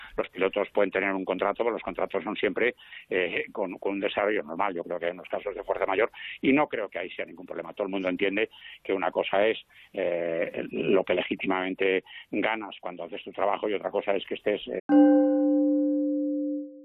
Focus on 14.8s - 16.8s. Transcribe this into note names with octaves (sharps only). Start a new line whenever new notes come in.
D4 C5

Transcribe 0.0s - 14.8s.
los pilotos pueden tener un contrato, pero los contratos son siempre eh, con, un desarrollo normal. Yo creo que en los casos de fuerza mayor, y no creo que ahí sea ningún problema. Todo el mundo entiende que una cosa es eh, lo que legítimamente ganas cuando haces tu trabajo y otra cosa es que estés